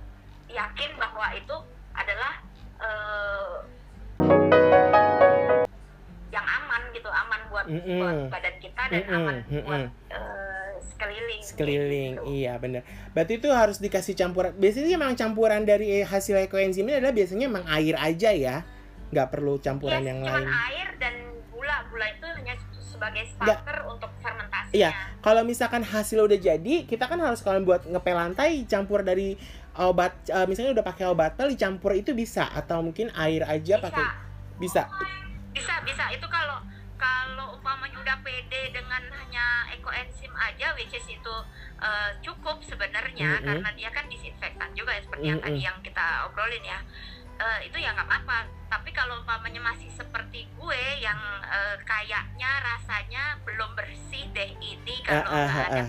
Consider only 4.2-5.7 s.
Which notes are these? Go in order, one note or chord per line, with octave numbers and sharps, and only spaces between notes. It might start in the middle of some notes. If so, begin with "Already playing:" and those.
Already playing: F#2 D#3 F#3 B3 D#4
G#4 C#5
B4 D#5
C#5 F#5
D#5 G#5
C#5 F#5
B4 D#5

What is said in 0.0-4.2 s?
yakin bahwa itu adalah eh,